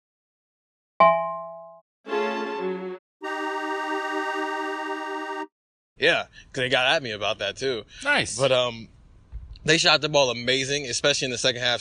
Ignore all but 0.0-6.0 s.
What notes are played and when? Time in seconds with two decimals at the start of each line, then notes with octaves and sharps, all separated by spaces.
1.00 E5 G#5 C6
2.06 A3 C#4 F4 G#4 A5
2.56 F#3
3.23 D#4 G4 A#5